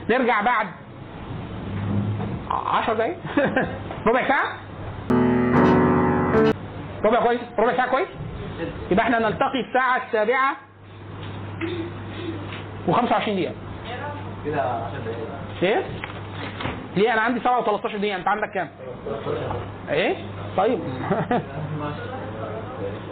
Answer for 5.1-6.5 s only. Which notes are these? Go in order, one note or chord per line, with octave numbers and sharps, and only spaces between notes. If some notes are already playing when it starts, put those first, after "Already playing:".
Already playing: E2 B2 A3
F#1 E2 D3 F#3
D3 A3